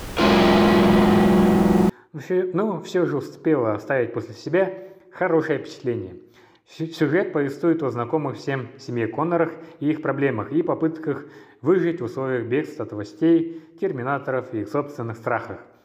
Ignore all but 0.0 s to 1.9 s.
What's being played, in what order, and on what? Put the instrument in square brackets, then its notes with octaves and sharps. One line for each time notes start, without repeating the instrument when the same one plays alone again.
[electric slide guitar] F#3 G#3 C#4 E4 F4 A#4